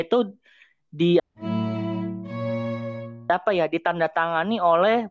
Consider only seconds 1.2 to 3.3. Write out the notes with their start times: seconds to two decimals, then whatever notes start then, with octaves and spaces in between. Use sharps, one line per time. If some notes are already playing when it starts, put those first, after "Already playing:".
1.41 A2 F#3 E4
2.26 A#2 C#5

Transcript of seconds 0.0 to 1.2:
itu di